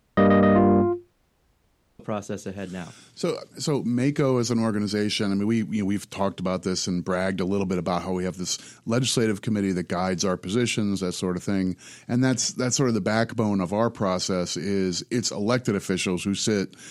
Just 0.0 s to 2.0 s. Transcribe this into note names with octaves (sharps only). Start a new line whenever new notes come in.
G2 G3 A#3 D#5
D#5
D#5
F4